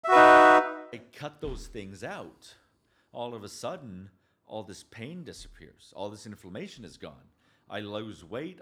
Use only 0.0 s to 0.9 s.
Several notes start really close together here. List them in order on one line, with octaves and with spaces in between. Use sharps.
E5 F#4 B4 D#4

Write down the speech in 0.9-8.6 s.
I cut those things out, all of a sudden, all this pain disappears. All this inflammation is gone. I lose weight.